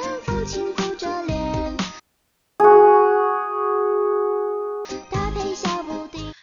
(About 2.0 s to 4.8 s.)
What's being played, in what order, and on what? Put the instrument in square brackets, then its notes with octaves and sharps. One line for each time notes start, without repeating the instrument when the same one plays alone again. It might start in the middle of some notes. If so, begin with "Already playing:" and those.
[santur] F#4 G#4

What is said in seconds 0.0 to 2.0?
风轻拂着脸，